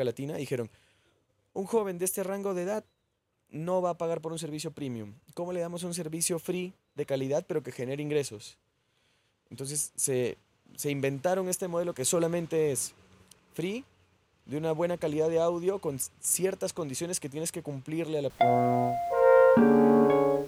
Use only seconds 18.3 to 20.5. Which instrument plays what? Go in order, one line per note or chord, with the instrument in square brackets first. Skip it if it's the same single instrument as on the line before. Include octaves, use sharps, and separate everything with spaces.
[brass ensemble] B2 [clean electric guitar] F5
[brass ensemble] A#4 C5
[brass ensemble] D3 C#4 G#4 [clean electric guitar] A#3 G4
[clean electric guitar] C#5